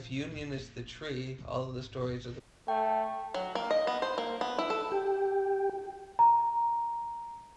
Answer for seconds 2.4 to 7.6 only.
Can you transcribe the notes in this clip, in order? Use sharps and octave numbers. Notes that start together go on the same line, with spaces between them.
A3 G5
F#3
A#3
D#5
B3
C5
A#3
B3
E4
A4
G4
A#5